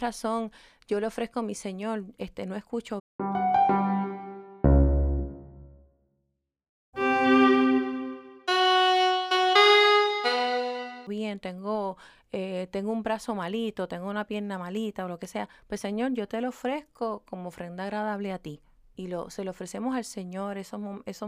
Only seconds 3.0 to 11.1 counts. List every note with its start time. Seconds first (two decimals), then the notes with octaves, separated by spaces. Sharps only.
3.19 G3
3.35 F#5
3.54 G5
3.69 G3
4.64 C#2
6.97 C4 G4
8.48 F#4
9.31 F#4
9.56 G#4
10.25 B3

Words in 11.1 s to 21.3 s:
bien, tengo, eh, tengo un brazo malito, tengo una pierna malita o lo que sea, pues Señor, yo te lo ofrezco como ofrenda agradable a ti. Y lo, se lo ofrecemos al Señor, esos, esos